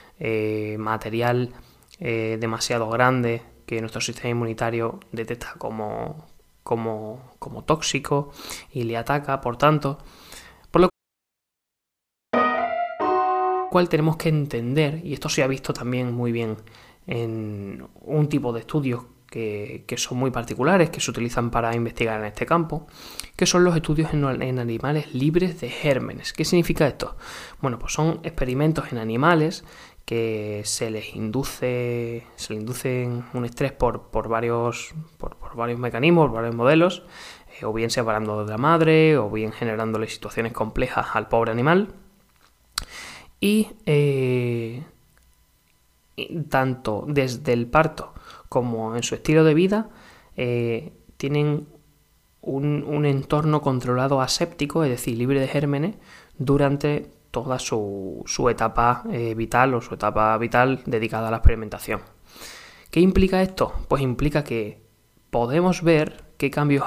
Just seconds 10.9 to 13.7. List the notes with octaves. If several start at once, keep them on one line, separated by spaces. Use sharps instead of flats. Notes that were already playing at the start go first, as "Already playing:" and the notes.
B3 A#4 D#5 F#5 D#6 D7
E5 F5
D#4 F#4 C6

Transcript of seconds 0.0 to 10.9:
eh, material eh, demasiado grande que nuestro sistema inmunitario detecta como, como, tóxico y le ataca, por tanto, por lo